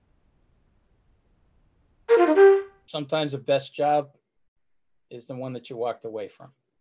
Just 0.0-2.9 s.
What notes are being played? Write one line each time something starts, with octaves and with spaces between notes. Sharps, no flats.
A#4
F4
D#4
G4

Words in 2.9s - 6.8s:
Sometimes the best job is the one that you walked away from.